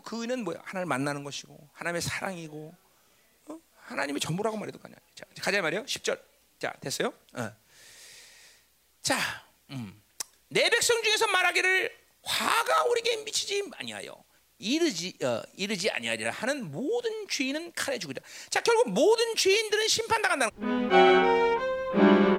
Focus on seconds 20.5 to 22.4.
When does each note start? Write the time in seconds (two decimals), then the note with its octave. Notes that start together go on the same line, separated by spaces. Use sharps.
20.60 G#3 B3
20.90 F#3 C4 F#4 E5 F#5 G5
21.21 A#4
21.59 C5
21.94 F3 G3 G#3 D4 E4 F#4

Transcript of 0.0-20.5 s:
그 의는 뭐야? 하나님을 만나는 것이고 하나님의 사랑이고 어? 하나님의 전부라고 말해도 가냐. 자, 가자 말이요. 10절. 자, 됐어요? 어. 자, 음. 내 백성 중에서 말하기를 화가 우리에게 미치지 아니하여 이르지 어, 이르지 아니하리라 하는 모든 죄인은 칼에 죽으리라. 자, 결국 모든 죄인들은 심판당한다는